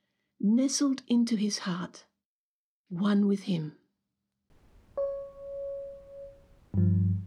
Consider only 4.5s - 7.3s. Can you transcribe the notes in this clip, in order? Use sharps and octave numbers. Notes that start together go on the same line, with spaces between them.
C#5
G2 F3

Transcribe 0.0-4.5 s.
nestled into His heart, one with Him,